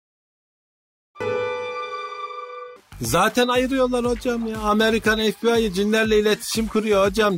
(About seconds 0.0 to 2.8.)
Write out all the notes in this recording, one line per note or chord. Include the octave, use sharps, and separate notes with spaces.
G#4 A4 B4 D6